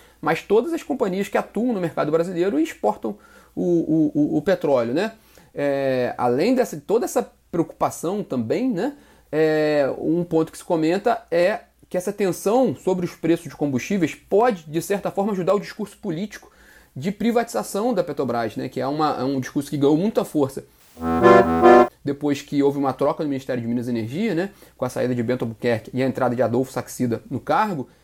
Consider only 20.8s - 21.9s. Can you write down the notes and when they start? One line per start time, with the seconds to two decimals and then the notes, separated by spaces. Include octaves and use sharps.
20.98 E2
21.19 B2 G3 B3 F4
21.39 E2
21.61 B2 G3 B3 F4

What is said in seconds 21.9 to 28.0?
depois que houve uma troca no Ministério de Minas e Energia, né, com a saída de Bento Albuquerque e a entrada de Adolfo Saxida no cargo.